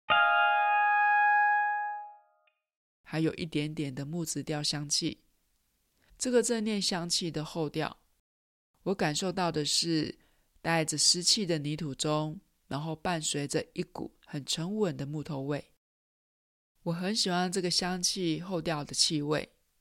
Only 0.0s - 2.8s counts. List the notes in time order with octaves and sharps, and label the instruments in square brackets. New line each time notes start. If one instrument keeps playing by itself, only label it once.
[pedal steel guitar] D#5 F5 [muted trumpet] G#5